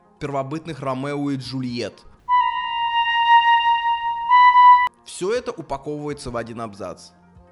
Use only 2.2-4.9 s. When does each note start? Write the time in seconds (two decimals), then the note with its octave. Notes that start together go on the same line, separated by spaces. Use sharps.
2.28 B5
2.40 A#5
4.29 B5
4.53 B5